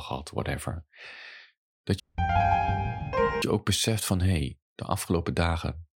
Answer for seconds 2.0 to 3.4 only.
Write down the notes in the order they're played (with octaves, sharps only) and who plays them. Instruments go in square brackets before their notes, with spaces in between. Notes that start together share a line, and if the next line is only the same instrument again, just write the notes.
[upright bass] F2 [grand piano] G5
[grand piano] F5
[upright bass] G2 [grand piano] G#5
[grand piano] G5
[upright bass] F2 [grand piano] G#5
[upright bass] G2
A#2
D3
[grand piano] C5
[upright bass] G#3 [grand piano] A#4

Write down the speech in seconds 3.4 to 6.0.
je ook beseft van, hé, hey, de afgelopen dagen